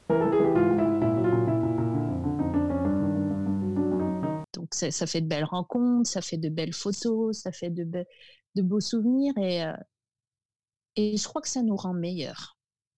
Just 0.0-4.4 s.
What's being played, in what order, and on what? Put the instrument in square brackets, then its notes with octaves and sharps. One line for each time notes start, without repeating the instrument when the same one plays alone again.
[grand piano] E3 A#4
A4
E3
G#4
E3 G4
G#2 F4
G#2
E4
G#2
A#2 E4
F#3
F4
A#2
A#2 E4
A#2
A#2
D3
F2
D3
F2 D#4
F2 D4
F2 C#4
G2 D4
D#3
G2
G2
G2
F#3
F#3 D4
F#2
D#4
F#2
D#3 D#4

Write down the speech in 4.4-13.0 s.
Donc ça, ça, fait de belles rencontres, ça fait de belles photos, ça fait de, de beaux souvenirs et, euh, et je crois que ça nous rend meilleurs.